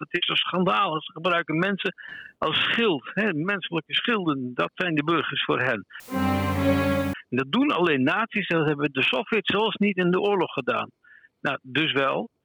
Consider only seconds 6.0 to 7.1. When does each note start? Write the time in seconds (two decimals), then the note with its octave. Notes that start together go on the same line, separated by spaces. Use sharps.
6.10 F#2 D3 G3 C4
6.58 C#4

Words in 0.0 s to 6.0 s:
Het is een schandaal. Ze gebruiken mensen als schild, hè, menselijke schilden. Dat zijn de burgers voor hen.